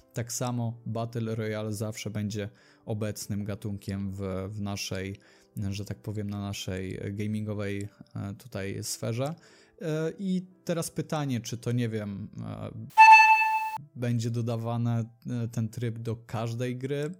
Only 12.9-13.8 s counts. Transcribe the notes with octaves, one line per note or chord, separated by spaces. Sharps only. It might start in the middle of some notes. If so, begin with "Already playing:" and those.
A5
A5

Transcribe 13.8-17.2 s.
będzie dodawane ten tryb do każdej gry?